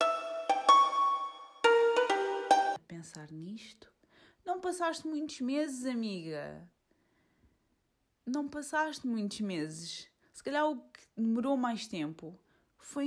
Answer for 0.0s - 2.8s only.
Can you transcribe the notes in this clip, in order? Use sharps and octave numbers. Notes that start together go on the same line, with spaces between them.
E5
G5
C#6
A#4
B4
G4
G5